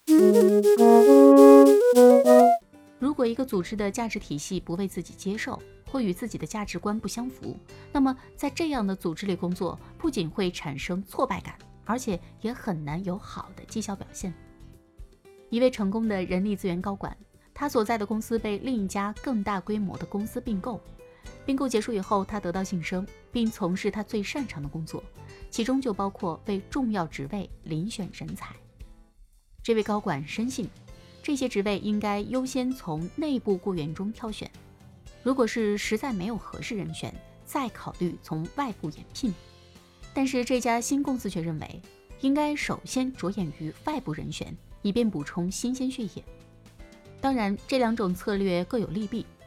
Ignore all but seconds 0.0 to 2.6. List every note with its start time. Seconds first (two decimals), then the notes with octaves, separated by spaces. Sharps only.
0.08 D#4
0.19 G#3 F#4
0.33 A#4
0.41 F#4
0.49 G#4
0.63 G#4
0.78 A#3 G#4
1.08 C#4
1.37 G#4
1.66 G#4
1.81 B4
1.95 B3 B4
2.10 C#5
2.25 B3 D#5
2.40 F5